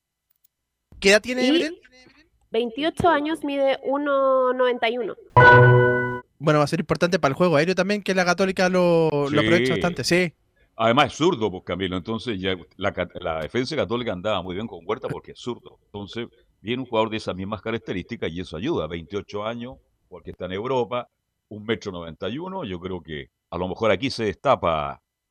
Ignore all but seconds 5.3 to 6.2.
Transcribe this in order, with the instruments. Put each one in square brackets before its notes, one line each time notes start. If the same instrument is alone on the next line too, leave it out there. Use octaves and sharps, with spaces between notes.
[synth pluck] B2 [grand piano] B5 F#6